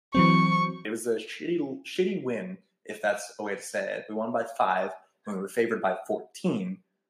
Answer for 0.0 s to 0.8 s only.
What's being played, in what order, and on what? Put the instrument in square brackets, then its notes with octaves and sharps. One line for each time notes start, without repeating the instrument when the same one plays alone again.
[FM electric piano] E3 F#3 C4 [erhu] C#6